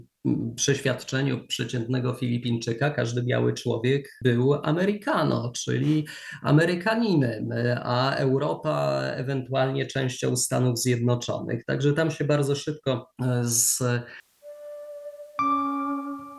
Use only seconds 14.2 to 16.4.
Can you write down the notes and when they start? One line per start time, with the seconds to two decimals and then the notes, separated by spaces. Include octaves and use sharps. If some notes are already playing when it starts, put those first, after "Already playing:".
14.43 D5
15.39 C#4 D6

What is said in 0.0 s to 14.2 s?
przeświadczeniu przeciętnego Filipińczyka każdy biały człowiek był Amerykano, czyli Amerykaninem, a Europa ewentualnie częścią Stanów Zjednoczonych. Także tam się bardzo szybko e, z